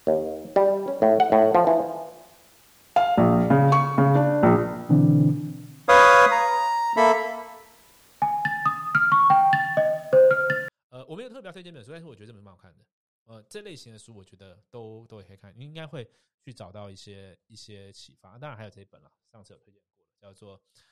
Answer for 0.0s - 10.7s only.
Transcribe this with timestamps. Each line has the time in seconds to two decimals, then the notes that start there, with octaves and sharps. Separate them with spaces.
0.07 D#2
0.56 G3
0.88 C#4
1.02 A2
1.20 F#5
1.32 A2
1.55 F3
1.67 E3
2.96 F5
3.17 A#1
3.50 C#3
3.72 C#6
3.98 C#3
4.15 D4
4.43 A#1
4.89 B2 D3 E3 C4 D4
5.89 B4 C#5 F5 D#6
6.31 A#5
6.97 A#3 A4 E5 B5
8.22 G#5
8.45 A6
8.66 D#6
8.95 F6
9.12 C#6
9.30 G5
9.53 A6
9.77 D#5
10.13 C5
10.31 F6
10.50 A6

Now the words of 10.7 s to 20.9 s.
呃，我没有特别推荐这本书，但是我觉得这本蛮好看的。呃，这类型的书我觉得都都可以看，你应该会去找到一些一些启发。当然还有这一本了，上次有推荐过了，叫做